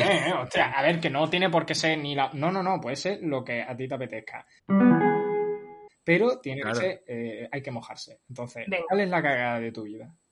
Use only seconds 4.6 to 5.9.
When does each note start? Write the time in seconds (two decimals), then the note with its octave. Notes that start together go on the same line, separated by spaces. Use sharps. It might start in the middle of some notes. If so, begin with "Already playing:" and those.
4.70 G3
4.80 B3
4.90 E3
5.01 G#4